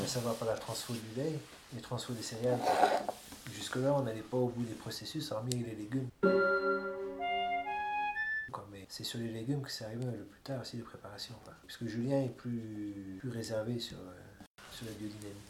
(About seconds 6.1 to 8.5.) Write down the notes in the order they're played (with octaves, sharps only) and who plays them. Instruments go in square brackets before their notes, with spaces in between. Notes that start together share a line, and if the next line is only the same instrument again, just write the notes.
[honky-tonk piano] G3 C#4 [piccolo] F6
[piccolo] F5
G#5
A6